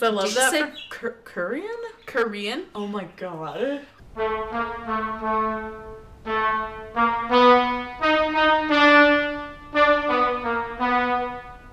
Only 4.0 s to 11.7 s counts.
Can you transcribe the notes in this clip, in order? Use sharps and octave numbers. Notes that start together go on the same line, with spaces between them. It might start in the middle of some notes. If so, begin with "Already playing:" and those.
A3
A#3
A3
A3
A3
A#3
B3
D#4
D#4
D4
D4
B3
A#3
B3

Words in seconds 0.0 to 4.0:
I love Did you that. say for K- Korean? Korean. Oh my god.